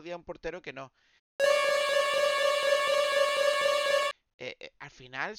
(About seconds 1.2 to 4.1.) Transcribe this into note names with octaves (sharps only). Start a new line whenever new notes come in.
C#5 D5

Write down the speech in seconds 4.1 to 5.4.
Eh, eh, al final